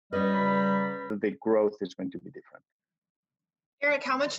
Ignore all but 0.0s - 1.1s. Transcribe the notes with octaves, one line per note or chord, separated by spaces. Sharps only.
G3 C#4 F#4 B4 C#5 D#5
C#3 A#5 B5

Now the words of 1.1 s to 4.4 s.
that the growth is going to be different. Eric, how much